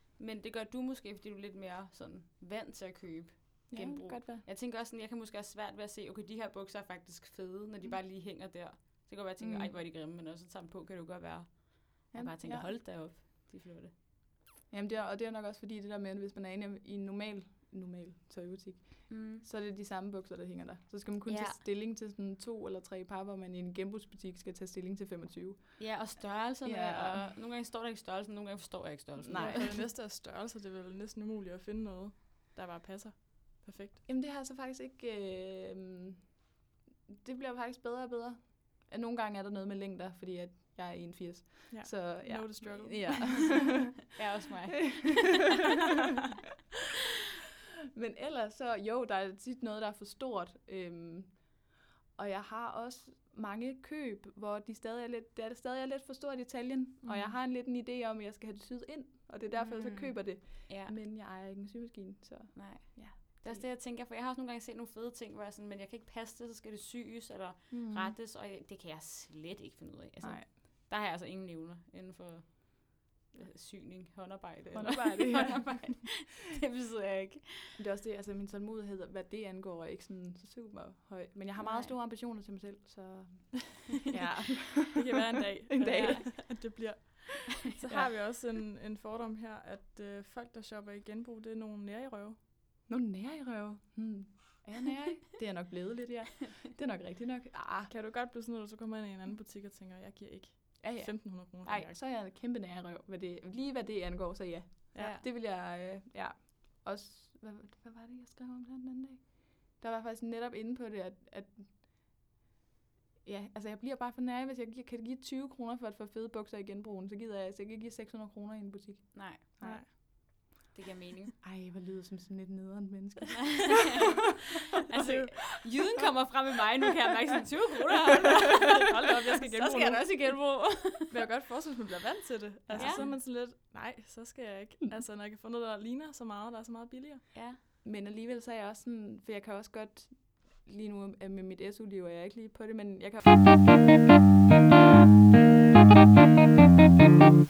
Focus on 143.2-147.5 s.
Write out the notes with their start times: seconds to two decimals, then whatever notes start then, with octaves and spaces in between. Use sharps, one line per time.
143.26 G2 F4 G#4
143.47 D#4 G4
143.68 D#3 A#3 D4 F4
143.88 D#4
144.09 G2 D4 F4
144.50 D#3 A#3 D#4
144.71 D4 F4
144.93 G#2
145.33 D#3 A#3
145.75 G#2 F4 G#4
145.91 G#4
145.96 D#4 G4
146.16 D#3 A#3 D4 F4
146.37 D#4
146.58 F2 D4
146.79 D#4
146.99 D3 F3 D#4
147.21 D#4 G4